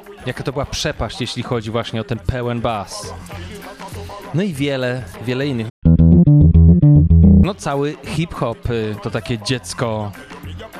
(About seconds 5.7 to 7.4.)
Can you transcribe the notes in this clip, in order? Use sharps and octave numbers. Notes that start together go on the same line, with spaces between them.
E2
E2
F3
D3
E2
E2
F3
D3
E2
E2
G3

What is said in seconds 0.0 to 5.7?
jaka to była przepaść, jeśli chodzi właśnie o ten pełen bas. No i wiele, wiele innych.